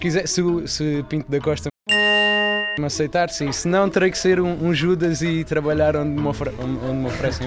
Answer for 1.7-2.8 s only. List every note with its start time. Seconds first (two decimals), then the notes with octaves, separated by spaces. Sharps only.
1.89 G#3 A#6 F7